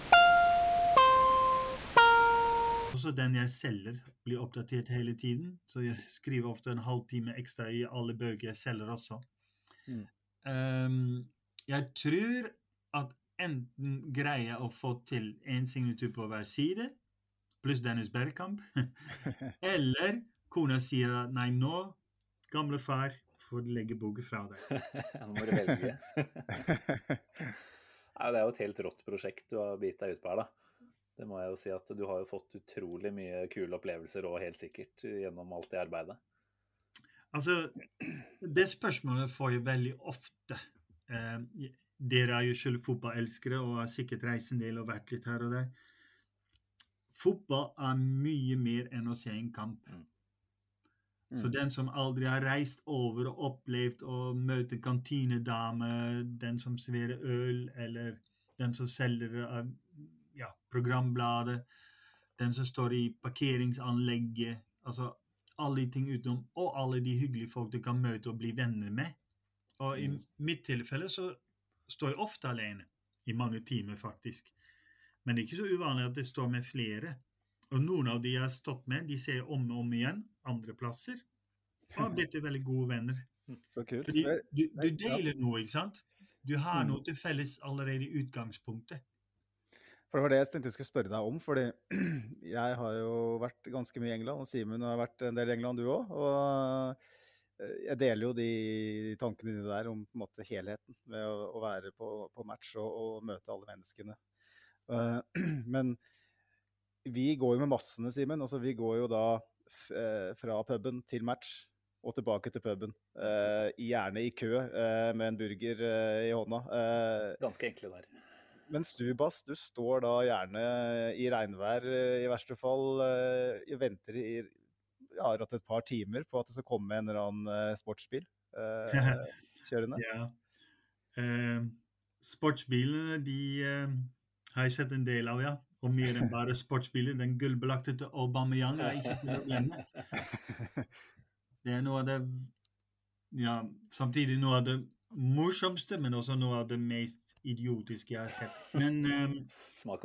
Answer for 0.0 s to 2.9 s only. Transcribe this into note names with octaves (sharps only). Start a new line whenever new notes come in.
F5
C5
A#4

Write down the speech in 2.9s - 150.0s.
også den jeg selger, blir oppdatert hele tiden. Så jeg skriver ofte en halvtime ekstra i alle bøker jeg selger også. Mm. Um, jeg tror at enten greier jeg å få til én signatur på hver side, pluss Dennis Bergkamp, eller kona sier at nei, nå, gamle far, får du legge boken fra deg. Nå må du velge. ja, det er jo et helt rått prosjekt du har bitt deg ut på her, da. Det må jeg jo si at du har jo fått utrolig mye kule opplevelser og helt sikkert gjennom alt det arbeidet. Altså, det spørsmålet får jeg veldig ofte. Eh, dere er jo selv fotballelskere og har sikkert reist en del og vært litt her og der. Fotball er mye mer enn å se en kamp. Mm. Så den som aldri har reist over og opplevd å møte kantinedame, den som serverer øl, eller den som selger ja, programbladet, den som står i parkeringsanlegget altså alle de ting utenom, og alle de hyggelige folk du kan møte og bli venner med. Og i mitt tilfelle så står jeg ofte alene, i mange timer faktisk. Men det er ikke så uvanlig at det står med flere. Og noen av de jeg har stått med, de ser jeg om og om igjen andre plasser. Og har blitt veldig gode venner. Så kult. Fordi du, du deler noe, ikke sant? Du har Mm. noe til felles allerede i utgangspunktet. For det var det jeg tenkte jeg skulle spørre deg om. fordi jeg har jo vært ganske mye i England, og Simen har vært en del i England, du òg. Og eh, jeg deler jo de tankene dine der om på en måte helheten ved å, å være på, på match og, og møte alle menneskene. Eh, Men vi går jo med massene, Simen. Altså, vi går jo da eh, fra puben til match og tilbake til puben. Eh, gjerne i kø eh, med en burger eh, i hånda. Ganske enkle der. Mens du, Bass, du står da gjerne i regnvær eh, i verste fall. eh, venter i ja, rått et par timer på at det skal komme en eller annen eh, sportsbil eh, kjørende. Ja. Eh, sportsbilene de eh, har jeg sett en del av, ja. Og mer enn bare sportsbiler. Den gullbelagte til Aubameyang er ikke til å glemme. Det er noe av det ja, samtidig noe av det morsomste, men også noe av det mest idiotiske jeg har sett. Men um, Smak